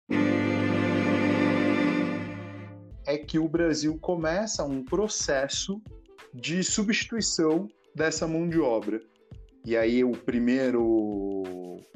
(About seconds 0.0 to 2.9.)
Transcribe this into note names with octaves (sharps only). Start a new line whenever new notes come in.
G1 G#2 F3 D4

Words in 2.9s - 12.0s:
é que o Brasil começa um processo de substituição dessa mão de obra. E aí o primeiro